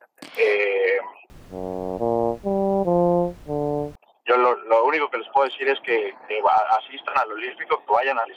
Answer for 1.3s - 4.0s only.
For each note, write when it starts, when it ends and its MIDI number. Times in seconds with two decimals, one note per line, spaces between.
1.50 1.94 42
1.99 2.30 46
2.45 2.83 55
2.85 3.26 53
3.48 3.85 50